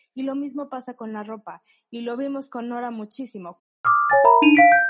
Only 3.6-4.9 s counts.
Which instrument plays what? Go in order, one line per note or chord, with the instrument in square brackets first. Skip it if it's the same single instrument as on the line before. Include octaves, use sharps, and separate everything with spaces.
[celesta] D6 D#6 F6
C#5 G#5 A6
A#4 E5 A#5 B5
D4 D#4 D#7 F7
F5 B6 D7
G6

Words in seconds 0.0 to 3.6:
Y lo mismo pasa con la ropa. Y lo vimos con Nora muchísimo.